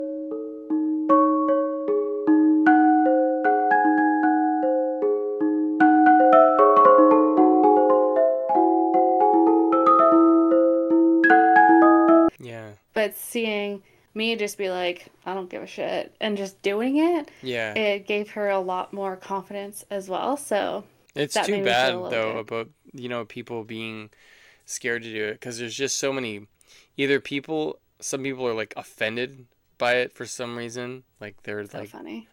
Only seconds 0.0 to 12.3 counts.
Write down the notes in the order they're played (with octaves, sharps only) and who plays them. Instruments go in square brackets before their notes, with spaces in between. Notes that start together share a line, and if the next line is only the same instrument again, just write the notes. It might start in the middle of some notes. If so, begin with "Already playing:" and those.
Already playing: [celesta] D#4 C#5
A4
D#4
D#4 C#5 C#6
C#5
G#4
D#4
D#4 F#5 F#6
C5
G#4 F#5 F#6
G#5 G#6
D#4
G#5 G#6
D#4 F#5 F#6
C5
G#4
D#4
D#4 F#5 F#6
F#5 F#6
C5
E5 E6
G#4 C#5 C#6
C#6
C5 C6
D#4
A4 A5
D#4 F#4 F#5
G#4 G#5
C5
C5 C6
C5 E5
G#5
E4 F#4 F#5
F#4 C5 F#5
G#4 G#5
E4
A4 A5
C5 E6
D#6
E5 E6
E4
C5
E4
G#6
A4 F#5 F#6
G#5 G#6
E4
D#5 D#6
E4 E5 E6